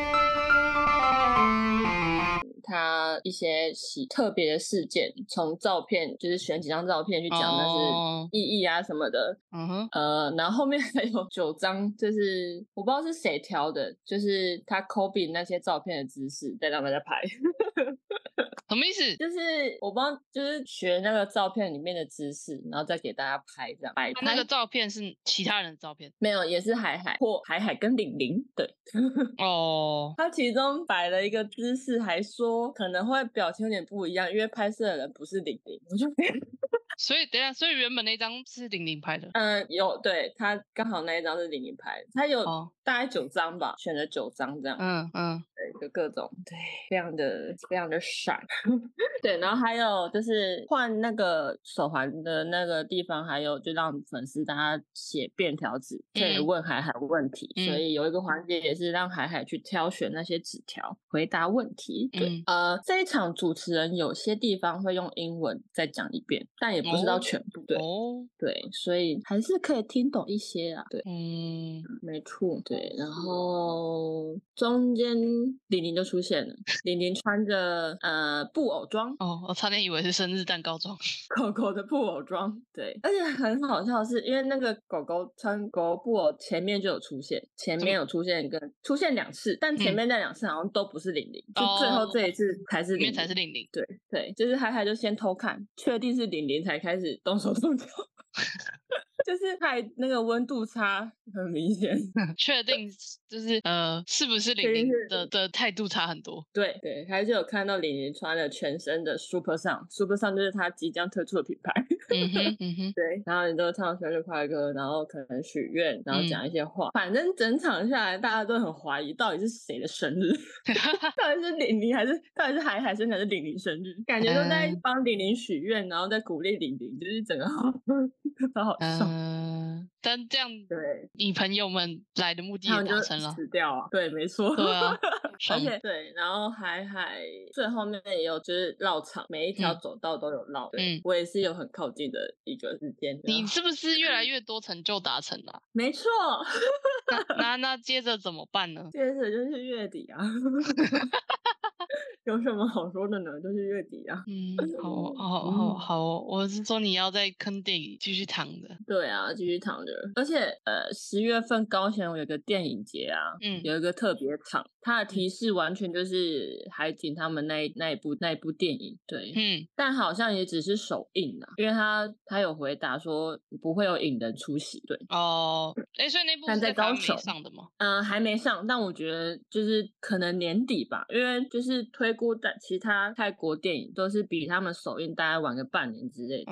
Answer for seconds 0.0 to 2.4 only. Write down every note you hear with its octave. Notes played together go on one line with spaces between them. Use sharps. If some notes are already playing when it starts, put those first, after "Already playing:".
Already playing: D4
E6
E6
F6
D6
D4 E6
C4 E6
C4
B3 D6
A3 C6
F3
E3
F3